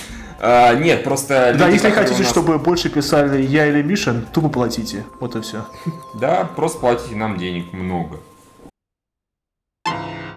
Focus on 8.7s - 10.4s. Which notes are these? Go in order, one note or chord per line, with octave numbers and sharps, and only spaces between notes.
C#2 G#2 E3 A5 C6